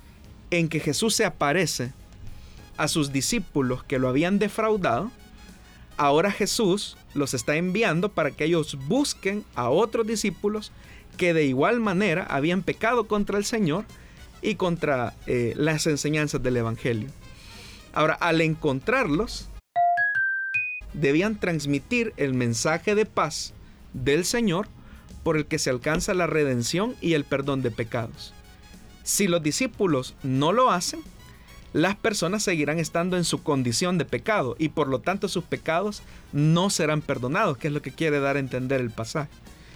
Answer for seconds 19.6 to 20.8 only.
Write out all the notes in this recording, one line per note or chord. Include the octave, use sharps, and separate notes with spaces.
F5
G#6
G6
D#7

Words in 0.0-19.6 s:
en que Jesús se aparece a sus discípulos que lo habían defraudado, ahora Jesús los está enviando para que ellos busquen a otros discípulos que de igual manera habían pecado contra el Señor y contra eh, las enseñanzas del Evangelio. Ahora, al encontrarlos,